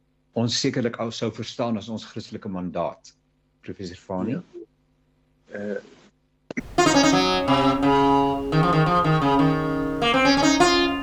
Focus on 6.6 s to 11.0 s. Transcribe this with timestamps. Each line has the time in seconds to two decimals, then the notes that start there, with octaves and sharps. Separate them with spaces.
6.78 F4
6.86 D#4
6.94 C#4
7.03 D#4
7.13 F#3
7.48 C3
7.83 C#3
8.52 D#3
8.63 F3
8.73 D#3
8.86 F3
9.04 D#3
9.22 C#3
9.39 D#3
10.02 A#3
10.14 C4
10.25 C#4
10.37 C#4
10.43 D#4
10.60 F4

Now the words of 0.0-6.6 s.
ons sekerlik ou sou verstaan as ons Christelike mandaat professor Fani ja. uh